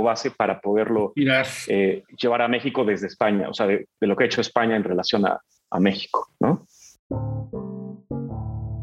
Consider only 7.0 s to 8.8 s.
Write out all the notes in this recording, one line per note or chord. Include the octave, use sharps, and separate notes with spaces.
D2 A2 G3 C4
C3 G3 A3
C#3 A#3
G1 D2 A2